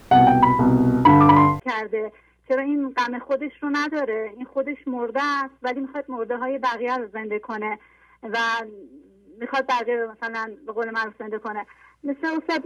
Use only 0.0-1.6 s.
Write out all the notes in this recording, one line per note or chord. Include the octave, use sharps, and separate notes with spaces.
C2 B2 F#5
G5
B5
C2 B2
G2 D3 B5
D6
B5
C6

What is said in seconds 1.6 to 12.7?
کرده. چرا این غم خودش رو نداره؟ این خودش مرده است ولی می‌خواد مرده های بقیه رو زنده کنه و می‌خواد بقیه رو مثلا به قول من زنده کنه. مثل استاد